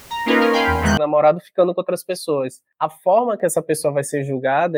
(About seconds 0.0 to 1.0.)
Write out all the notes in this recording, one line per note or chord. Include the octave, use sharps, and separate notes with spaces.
A#5
A#3 C#4 D#4 F4 A#4 B4
C#4 A#4
F5 G5 G#5 B5 C6
E2
E2 D#3 E3 G#3 F#6 G6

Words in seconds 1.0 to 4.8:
namorado ficando com outras pessoas. A forma que essa pessoa vai ser julgada